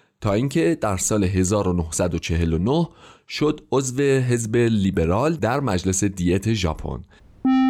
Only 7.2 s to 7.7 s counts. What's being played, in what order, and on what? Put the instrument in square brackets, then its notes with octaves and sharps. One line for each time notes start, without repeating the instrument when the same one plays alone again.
[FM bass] C4